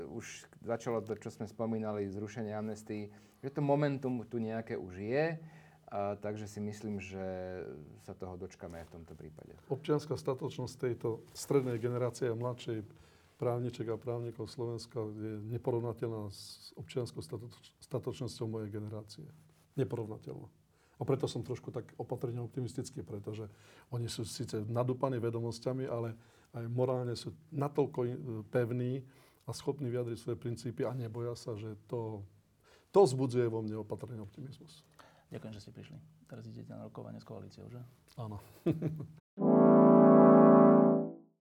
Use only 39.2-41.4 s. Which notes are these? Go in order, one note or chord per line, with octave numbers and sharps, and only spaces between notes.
E3 G3 A3 B3 C#4